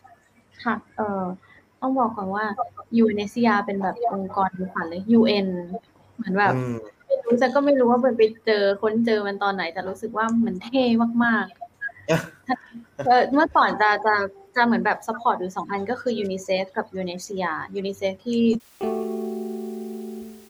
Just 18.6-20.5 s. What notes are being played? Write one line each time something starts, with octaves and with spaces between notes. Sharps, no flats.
A3 F#4 G4